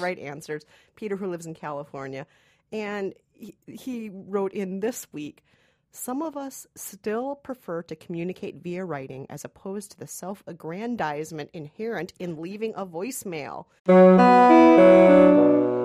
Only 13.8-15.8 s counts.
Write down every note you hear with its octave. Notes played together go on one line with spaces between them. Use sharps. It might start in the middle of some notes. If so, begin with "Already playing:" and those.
F#3
B3
E4
F#3
D4
B2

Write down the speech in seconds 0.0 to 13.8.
the right answers. Peter, who lives in California. And he, he wrote in this week some of us still prefer to communicate via writing as opposed to the self aggrandizement inherent in leaving a voicemail.